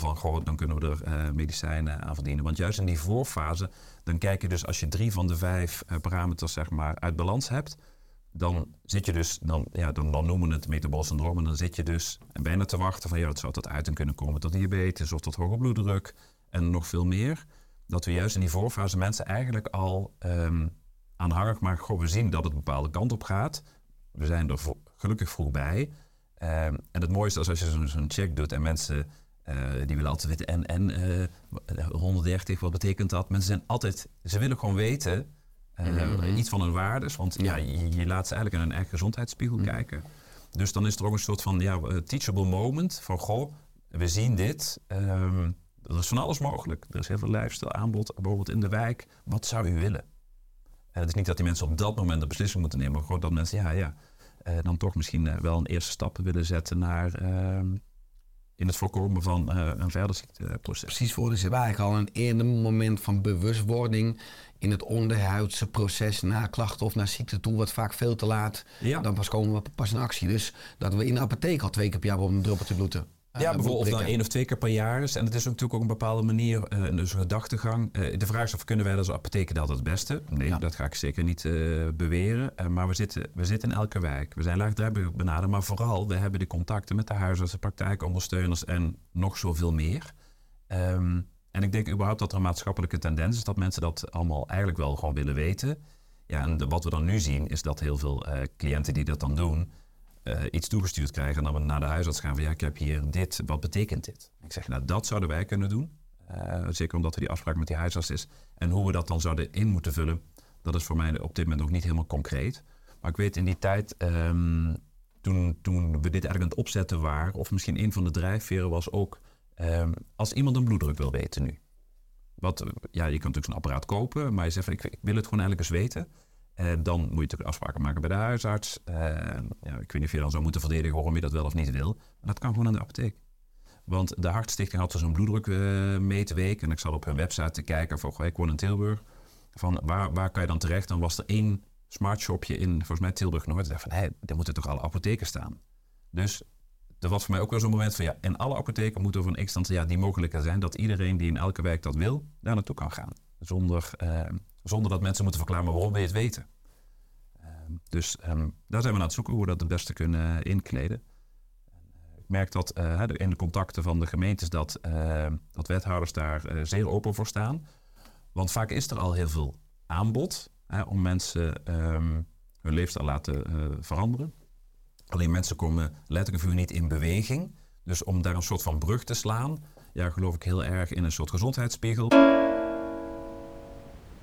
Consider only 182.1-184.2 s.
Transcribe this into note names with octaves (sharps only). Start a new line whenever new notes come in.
A#3 C#4 D4 E4